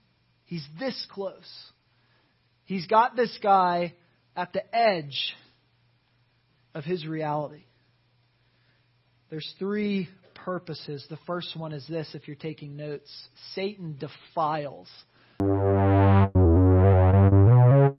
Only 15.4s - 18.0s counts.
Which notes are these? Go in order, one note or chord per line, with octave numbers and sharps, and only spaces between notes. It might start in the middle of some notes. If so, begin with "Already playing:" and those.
Already playing: G2
F#2
E2
F#2
G2
F#2
G2
G2
A#2
B2
C#3